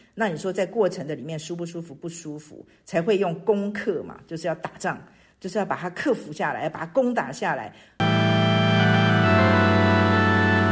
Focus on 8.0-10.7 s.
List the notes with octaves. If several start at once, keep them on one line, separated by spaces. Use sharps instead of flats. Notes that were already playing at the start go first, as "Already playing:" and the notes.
Already playing: A2 E3 G3 G5
F#5
G5
F#5
G2 F#3 A3 E4 E5
C5
B4
A4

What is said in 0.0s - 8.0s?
那你说在过程的里面舒不舒服？不舒服，才会用攻克嘛，就是要打仗，就是要把它克服下来，把它攻打下来。